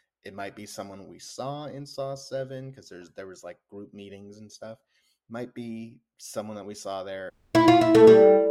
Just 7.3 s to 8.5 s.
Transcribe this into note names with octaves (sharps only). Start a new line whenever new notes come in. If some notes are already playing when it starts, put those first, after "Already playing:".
E4
F4
E4
A3
G3